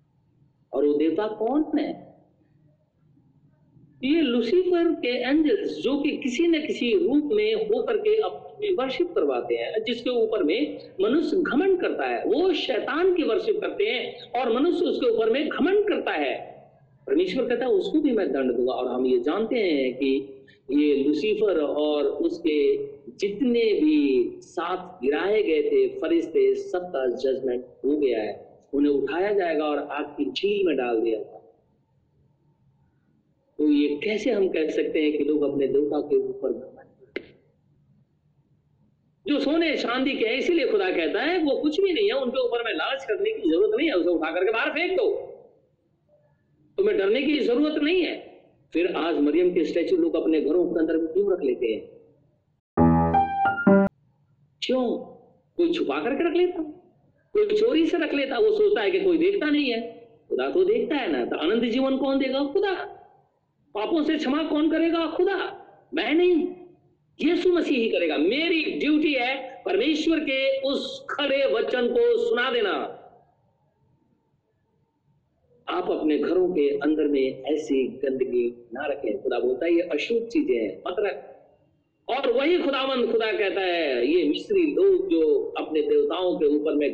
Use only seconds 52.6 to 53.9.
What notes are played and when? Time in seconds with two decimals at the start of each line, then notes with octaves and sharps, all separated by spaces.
52.77 E2
53.14 G5
53.45 F6
53.67 G3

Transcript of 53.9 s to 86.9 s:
क्यों? कोई छुपा करके रख लेता? कोई चोरी से रख लेता? वो सोचता है कि कोई देखता नहीं है। खुदा तो देखता है ना तो आनंद जीवन कौन देगा? खुदा। पापों से क्षमा कौन करेगा? खुदा। मैं नहीं। यीशु मसीह ही करेगा। मेरी ड्यूटी है परमेश्वर के उस खड़े वचन को सुना देना। आप अपने घरों के अंदर में ऐसी गंदगी ना रखें। खुदा बोलता है, ये अशुद्ध चीज़ें हैं, मत रख। और वही खुदावंद खुदा कहता है, ये मिस्री लोग जो अपने देवताओं के ऊपर में